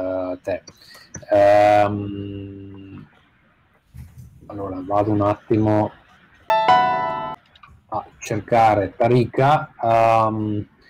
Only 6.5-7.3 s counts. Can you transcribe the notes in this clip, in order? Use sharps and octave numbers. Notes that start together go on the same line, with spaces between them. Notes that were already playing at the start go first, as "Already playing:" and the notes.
Already playing: E5 A5
F#5 B5